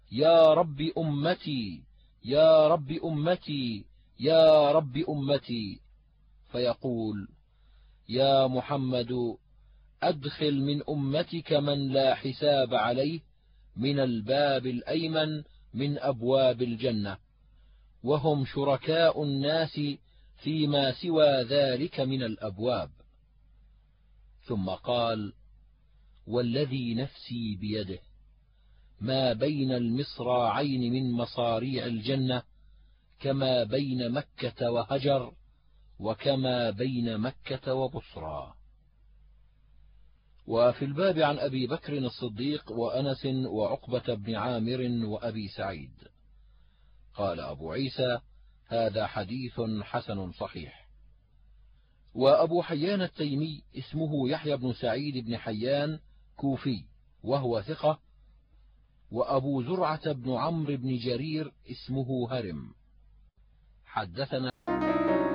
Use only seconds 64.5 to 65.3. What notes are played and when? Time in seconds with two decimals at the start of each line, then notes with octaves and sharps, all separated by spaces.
64.67 C2 D#4 F4
64.81 D#4
64.87 D4 E4
65.08 F#3 C#4 D#4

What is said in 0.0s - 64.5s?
يا رب أمتي يا رب أمتي يا رب أمتي. فيقول يا محمد أدخل من أمتك من لا حساب عليه من الباب الأيمن من أبواب الجنة. وهم شركاء الناس فيما سوى ذلك من الأبواب. ثم قال والذي نفسي بيده ما بين المصراعين من مصاريع الجنة كما بين مكة وهجر وكما بين مكة وبصرى. وفي الباب عن أبي بكر الصديق وأنس وعقبة بن عامر وأبي سعيد. قال أبو عيسى هذا حديث حسن صحيح. وأبو حيان التيمي اسمه يحيى بن سعيد بن حيان كوفي وهو ثقة وأبو زرعة بن عمرو بن جرير اسمه هرم. حدثنا